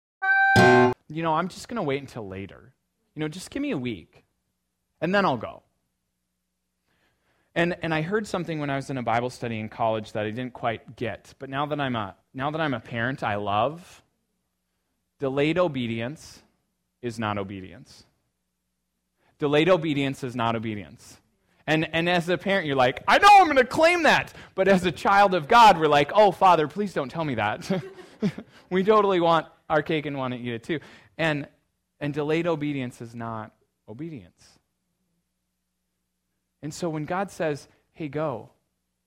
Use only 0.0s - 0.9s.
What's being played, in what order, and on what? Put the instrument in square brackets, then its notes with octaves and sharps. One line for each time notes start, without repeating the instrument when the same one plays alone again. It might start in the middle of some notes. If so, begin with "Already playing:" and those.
[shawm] G5
[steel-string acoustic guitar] B2 F4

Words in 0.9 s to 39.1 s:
You know, I'm just going to wait until later. You know, just give me a week, and then I'll go. And, and I heard something when I was in a Bible study in college that I didn't quite get, but now that I'm a, now that I'm a parent, I love. Delayed obedience is not obedience. Delayed obedience is not obedience. And, and as a parent, you're like, I know I'm going to claim that. But as a child of God, we're like, oh, Father, please don't tell me that. we totally want our cake and want to eat it too. And, and delayed obedience is not obedience. And so when God says, hey, go,